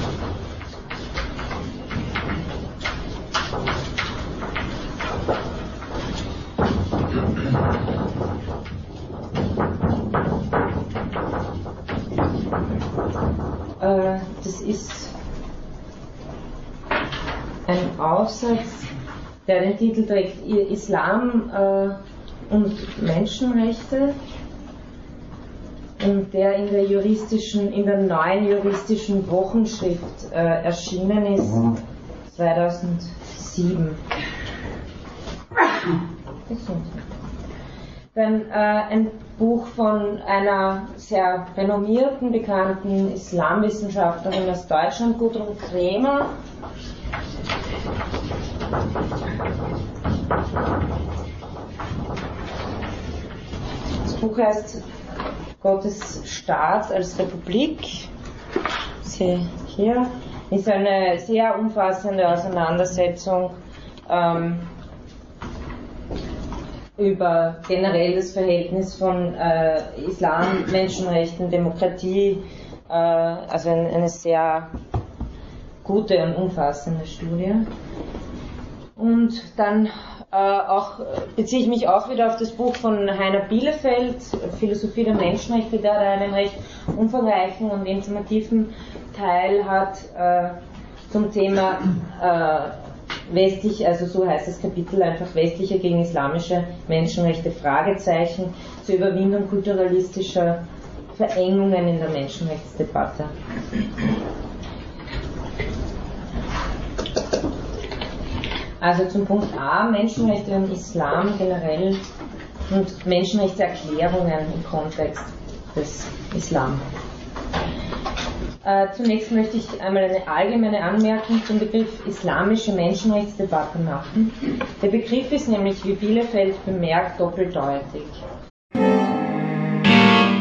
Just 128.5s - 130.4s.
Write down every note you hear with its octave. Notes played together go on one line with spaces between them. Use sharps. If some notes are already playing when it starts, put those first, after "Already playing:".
G3 B3 C4 D#4 A4
D#3 G#3
A2 G3 A#3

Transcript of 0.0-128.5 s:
Das ist ein Aufsatz, der den Titel trägt Islam äh, und Menschenrechte und der in der juristischen, in der neuen juristischen Wochenschrift äh, erschienen ist 2007. Dann äh, ein Buch von einer sehr renommierten, bekannten Islamwissenschaftlerin aus Deutschland, Gudrun Kremer. Das Buch heißt Gottes Staat als Republik. Sie hier ist eine sehr umfassende Auseinandersetzung ähm, über generell das Verhältnis von äh, Islam, Menschenrechten, Demokratie, äh, also ein, eine sehr gute und umfassende Studie. Und dann äh, auch beziehe ich mich auch wieder auf das Buch von Heiner Bielefeld, Philosophie der Menschenrechte, der da einen recht umfangreichen und informativen Teil hat äh, zum Thema äh, westlich, also so heißt das Kapitel einfach westliche gegen islamische Menschenrechte Fragezeichen zur Überwindung kulturalistischer Verengungen in der Menschenrechtsdebatte. Also zum Punkt A, Menschenrechte im Islam generell und Menschenrechtserklärungen im Kontext des Islam. Äh, zunächst möchte ich einmal eine allgemeine Anmerkung zum Begriff islamische Menschenrechtsdebatte machen. Der Begriff ist nämlich, wie Bielefeld bemerkt, doppeldeutig.